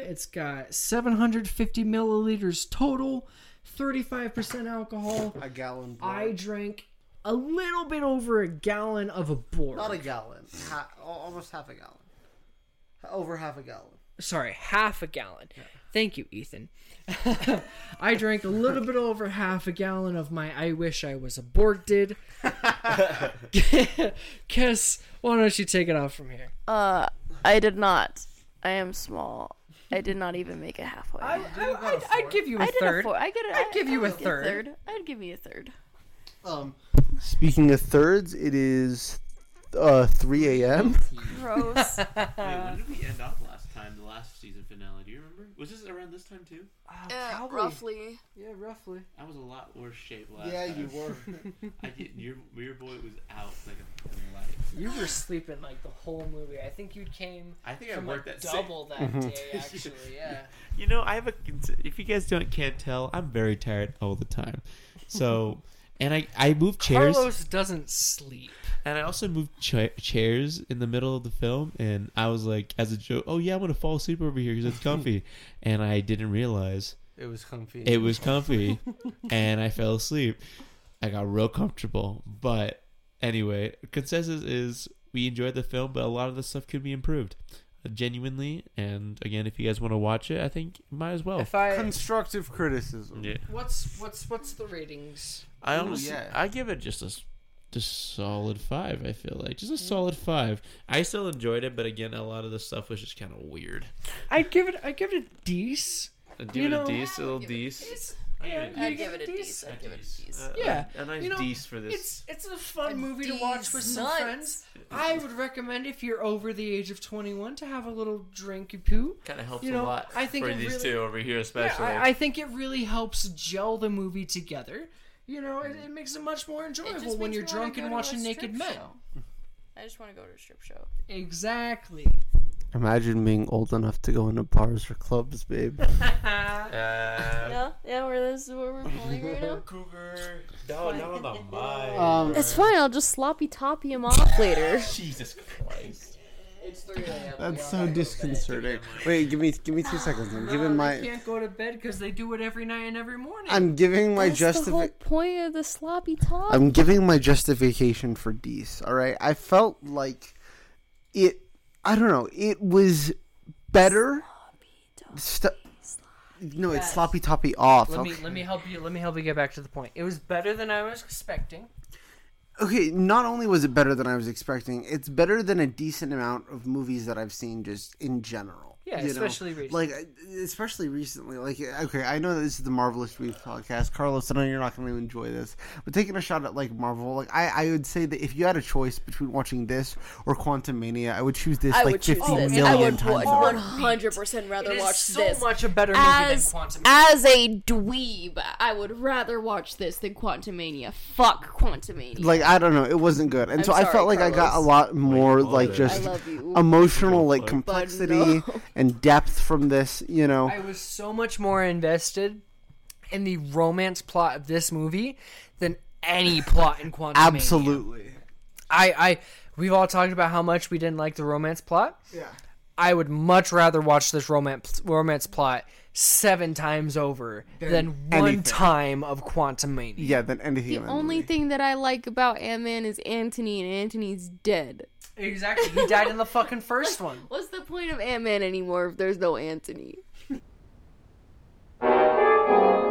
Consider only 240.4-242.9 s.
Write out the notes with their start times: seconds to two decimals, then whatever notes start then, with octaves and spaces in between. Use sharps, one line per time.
241.82 D#2 B2 D#3
242.17 G#4 A4 D5
242.46 B2 G3 A#3 C4 D#4 G#4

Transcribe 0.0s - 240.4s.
It's got 750 milliliters total, 35% alcohol. A gallon. I blood. drank a little bit over a gallon of a Borg. not a gallon. Ha- almost half a gallon. Over half a gallon. sorry, half a gallon. Thank you, Ethan. I drank a little bit over half a gallon of my I wish I was aborted. Kiss, why don't you take it off from here? Uh, I did not. I am small. I did not even make it halfway. I, I, I'd, I'd give you a I did third. a four. I get it. I'd give you a I'd get third. I'd give you a third. Um. Speaking of thirds, it is uh 3 a.m. Gross. Wait, when did we end off last time? The last season finale. Do you remember? Was this around this time too? Uh, uh, yeah, roughly. Yeah, roughly. I was a lot worse shape last Yeah, time. you were. I get your your boy was out like a fucking light. You were sleeping like the whole movie. I think you came I think I from worked like that same- double that mm-hmm. day, actually. Yeah. You know, I have a. If you guys don't can't tell, I'm very tired all the time. So, and I I move chairs, Carlos doesn't sleep. and I also moved cha- chairs in the middle of the film, and I was like, as a joke, oh yeah, I'm gonna fall asleep over here because it's comfy, and I didn't realize It was comfy. it was comfy, and I fell asleep. I got real comfortable, but anyway, consensus is we enjoyed the film, but a lot of the stuff could be improved. Genuinely, and again, if you guys want to watch it, I think you might as well. If I Constructive criticism. yeah. what's what's what's the ratings? I Ooh, honestly, yeah. I give it just a just solid five. I feel like just a solid five. I still enjoyed it, but again, a lot of the stuff was just kind of weird. I'd give it. I give it a dece. Give You it know- a dece, a little I'd it- It's, I'd yeah, I'd give it a dece. I'd give it a decent. Uh, yeah, a, a nice you know, dece for this. It's it's a fun A movie to watch with some decent. friends. I would recommend if you're over the age of 21 to have a little drinky poo. kind of helps you know, a lot I think for it these really- two over here, especially. Yeah, I, I think it really helps gel the movie together. you know, it, it makes it much more enjoyable when you're drunk and watching naked strip men. show. I just want to go to a strip show. Exactly. Imagine being old enough to go into bars or clubs, babe. Uh, Yeah, yeah, where this is where we're pulling right now. Cougar. No, not on the mic. Um, It's fine. I'll just sloppy toppy him off later. Jesus Christ. It's 3 a.m. That's so disconcerting. Wait, give me give me two seconds. I'm giving they my can't go to bed because they do it every night and every morning. I'm giving my That's the whole justification. point of the sloppy top. I'm giving my justification for Dees. All right, I felt like it. I don't know. It was better. St- no, it's sloppy toppy off. let me okay. let me help you. Let me help you get back to the point. It was better than I was expecting. okay, not only was it better than I was expecting, it's better than a decent amount of movies that I've seen just in general. Yeah, you know? especially recently. Like, especially recently. Like, okay, I know that this is the Marvelous Dweeb podcast. Carlos, I know you're not going to enjoy this, but taking a shot at, like, Marvel, like, I, I would say that if you had a choice between watching this or Quantumania, I would choose this, I like, would choose 50 this. million I would times hundred percent rather It is watch so this. much a better movie as than Quantum. as a dweeb, I would rather watch this than Quantumania. Fuck Quantumania. Like, I don't know. It wasn't good. And I'm so I felt like I got a lot more, like, just I love you. emotional, like, complexity no. and depth from this, you know. I was so much more invested in the romance plot of this movie than any plot in Quantum. Absolutely. I, I, we've all talked about how much we didn't like the romance plot. Yeah. I would much rather watch this romance romance plot seven times over than one anything. time of Quantumania. Yeah, than anything the in that only movie. thing that I like about Ant Man is Anthony, and Anthony's dead. Exactly. He died in the fucking first one. What's the point of Ant Man anymore if there's no Anthony?